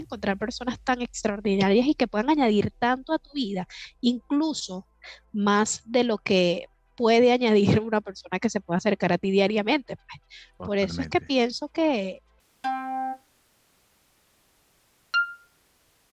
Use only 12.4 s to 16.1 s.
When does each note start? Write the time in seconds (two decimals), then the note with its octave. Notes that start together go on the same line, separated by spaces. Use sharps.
12.64 C4
15.14 F6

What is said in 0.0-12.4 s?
encontrar personas tan extraordinarias y que puedan añadir tanto a tu vida, incluso más de lo que puede añadir una persona que se pueda acercar a ti diariamente. Pues. Por eso es que pienso que,